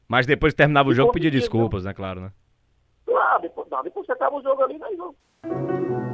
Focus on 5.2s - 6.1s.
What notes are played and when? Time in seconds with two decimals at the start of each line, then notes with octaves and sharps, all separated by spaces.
5.44 E4
5.50 C#3 F#3 B3 F#4
5.69 F#4
5.88 B2 G#3 B3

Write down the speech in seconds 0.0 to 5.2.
Mas depois que terminava o jogo, pedia desculpas, né, claro, né? Ah, depois, não, depois você acaba o jogo ali, né?